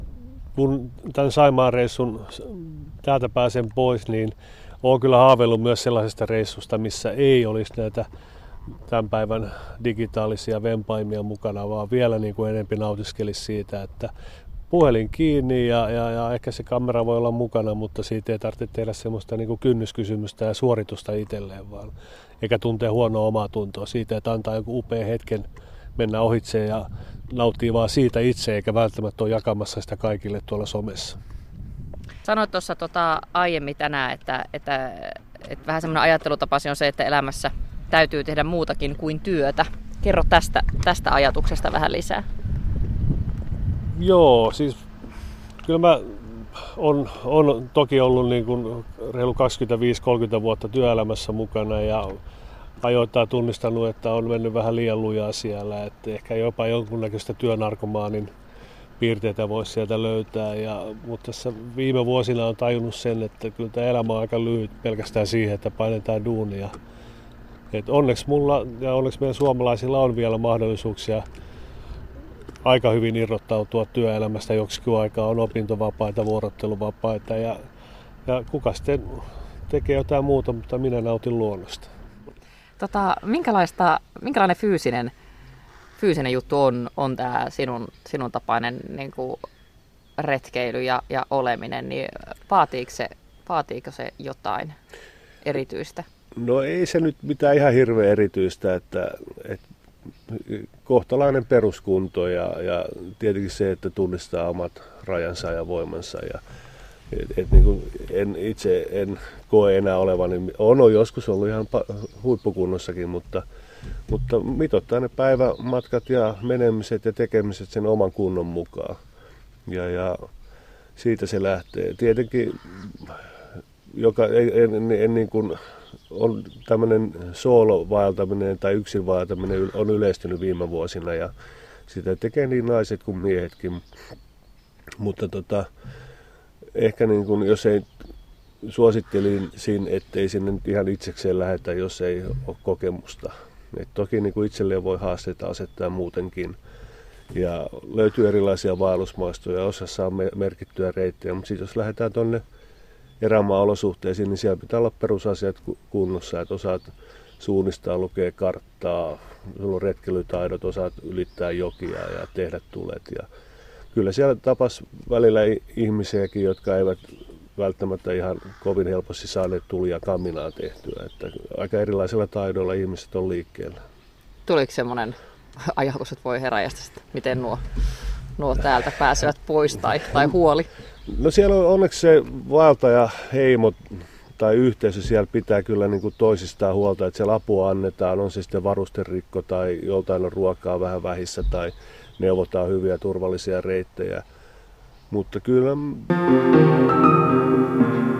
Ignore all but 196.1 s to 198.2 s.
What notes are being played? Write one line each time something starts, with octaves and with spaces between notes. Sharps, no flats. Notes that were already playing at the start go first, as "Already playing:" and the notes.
Already playing: F3
C3
D#3
C3
E6
D#3 D#6
C3
C3
A#2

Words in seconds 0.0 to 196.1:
kun tämän Saimaan reissun täältä pääsen pois, niin olen kyllä haaveillut myös sellaisesta reissusta, missä ei olisi näitä tämän päivän digitaalisia vempaimia mukana, vaan vielä niin kuin enempi nautiskelisi siitä, että puhelin kiinni ja, ja, ja ehkä se kamera voi olla mukana, mutta siitä ei tarvitse tehdä semmoista niin kuin kynnyskysymystä ja suoritusta itselleen, vaan eikä tuntee huonoa omaa tuntoa siitä, että antaa joku upea hetken mennä ohitse ja nauttii vaan siitä itse, eikä välttämättä ole jakamassa sitä kaikille tuolla somessa. Sanoit tuossa tota, aiemmin tänään, että, että, että vähän semmoinen ajattelutapasi on se, että elämässä täytyy tehdä muutakin kuin työtä. Kerro tästä, tästä ajatuksesta vähän lisää. Joo, siis kyllä mä on, on toki ollut niin kuin reilu 25-30 vuotta työelämässä mukana ja ajoittain tunnistanut, että on mennyt vähän liian lujaa siellä, että ehkä jopa jonkunnäköistä työnarkomaanin piirteitä voisi sieltä löytää. Ja, mutta tässä viime vuosina on tajunnut sen, että kyllä tämä elämä on aika lyhyt pelkästään siihen, että painetaan duunia. Et onneksi mulla ja onneksi meidän suomalaisilla on vielä mahdollisuuksia aika hyvin irrottautua työelämästä joksikin aikaa. On opintovapaita, vuorotteluvapaita ja, ja kuka sitten tekee jotain muuta, mutta minä nautin luonnosta. Tota, minkälaista, minkälainen fyysinen, fyysinen juttu on, on tämä sinun, sinun tapainen niin kuin retkeily ja, ja oleminen, niin vaatiiko se, vaatiiko se jotain erityistä? No ei se nyt mitään ihan hirveän erityistä, että, että kohtalainen peruskunto ja, ja tietenkin se, että tunnistaa omat rajansa ja voimansa ja, et, et niin kuin en, itse en koe enää olevani, on, on joskus ollut ihan huippukunnossakin, mutta, mutta mitottaa ne päivämatkat ja menemiset ja tekemiset sen oman kunnon mukaan. Ja, ja siitä se lähtee. Tietenkin joka en, en, en niin kuin, on tämmöinen soolovaeltaminen tai yksin vaeltaminen on yleistynyt viime vuosina ja sitä tekee niin naiset kuin miehetkin. Mutta tota, ehkä niin kuin, jos ei suosittelin siinä, ettei sinne nyt ihan itsekseen lähetä, jos ei ole kokemusta. Et toki niin kuin itselleen voi haasteita asettaa muutenkin. Ja löytyy erilaisia vaellusmaistoja, osa saa merkittyä reittejä, mutta sitten jos lähdetään tuonne erämaa-olosuhteisiin, niin siellä pitää olla perusasiat kunnossa, että osaat suunnistaa, lukea karttaa, sulla on retkelytaidot, osaat ylittää jokia ja tehdä tulet. Ja kyllä siellä tapas välillä ihmisiäkin, jotka eivät välttämättä ihan kovin helposti saaneet tulia kaminaa tehtyä. Että aika erilaisilla taidoilla ihmiset on liikkeellä. Tuliko semmoinen ajatukset voi heräjästä, miten nuo, nuo täältä pääsevät pois tai, tai huoli? No siellä on onneksi se valtaja heimo tai yhteisö siellä pitää kyllä niin kuin toisistaan huolta, että siellä apua annetaan, on se sitten varusterikko tai joltain on ruokaa vähän vähissä tai neuvotaan hyviä turvallisia reittejä. Mutta kyllä